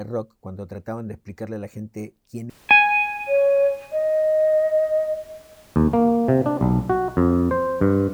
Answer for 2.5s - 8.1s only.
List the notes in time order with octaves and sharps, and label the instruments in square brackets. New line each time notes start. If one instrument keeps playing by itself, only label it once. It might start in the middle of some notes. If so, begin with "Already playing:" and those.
[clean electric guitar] G#5
[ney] C#5
D#5
[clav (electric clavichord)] D#2
A#3
C3
D4
B1
F#4
F2
C5
G2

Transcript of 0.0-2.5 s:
de rock, cuando trataban de explicarle a la gente quién